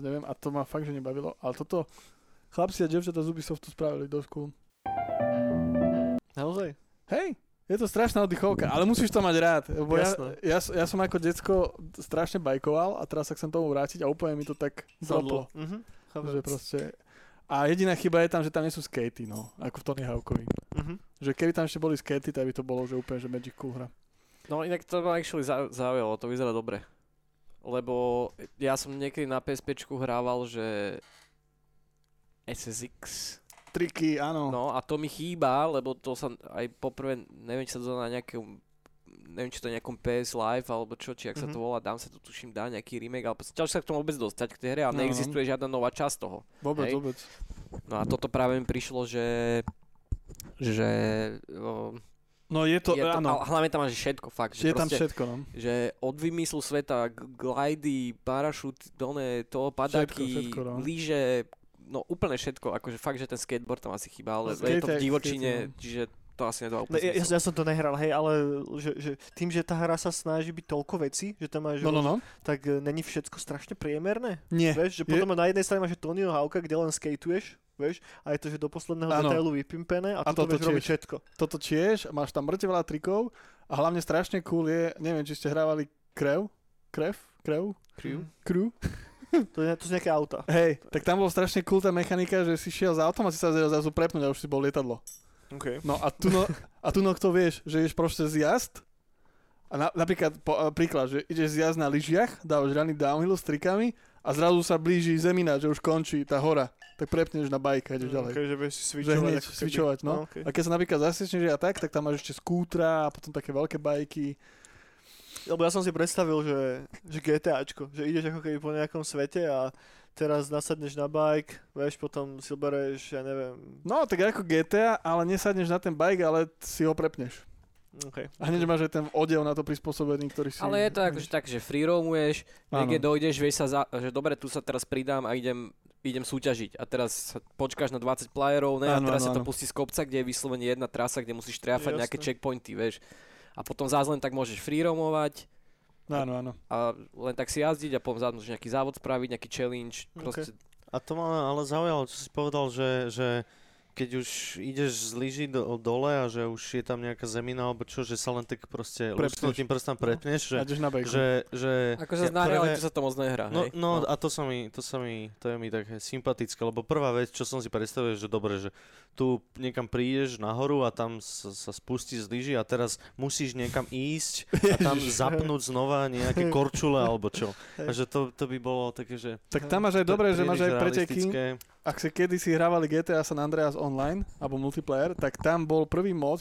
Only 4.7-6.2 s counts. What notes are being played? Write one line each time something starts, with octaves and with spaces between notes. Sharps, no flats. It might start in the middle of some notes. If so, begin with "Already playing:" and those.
G5
F5
E5
B2 D5
B2
E2
B2
D5
F3 E5
B3